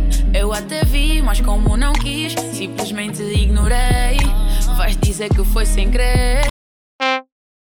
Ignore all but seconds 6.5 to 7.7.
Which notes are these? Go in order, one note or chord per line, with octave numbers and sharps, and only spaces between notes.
C4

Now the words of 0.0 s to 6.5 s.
Eu até vi, mas como não quis, simplesmente ignorei. Vais dizer que foi sem querer.